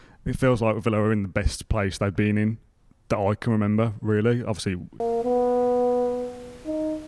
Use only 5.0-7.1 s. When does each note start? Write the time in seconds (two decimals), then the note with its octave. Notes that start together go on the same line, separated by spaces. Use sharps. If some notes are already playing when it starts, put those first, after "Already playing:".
Already playing: A#3
5.24 B3
6.66 D#4